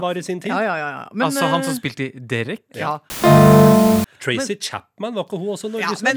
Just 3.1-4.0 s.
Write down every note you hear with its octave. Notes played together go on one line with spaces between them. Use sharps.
G2 D3 G3 A3 F4 D#5